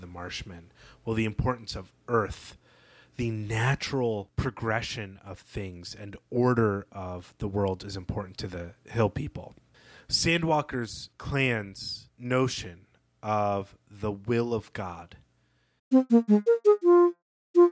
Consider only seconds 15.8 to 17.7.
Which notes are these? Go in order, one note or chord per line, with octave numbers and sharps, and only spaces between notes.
C4
A#3
G#3
A#4
G#4
F4
F4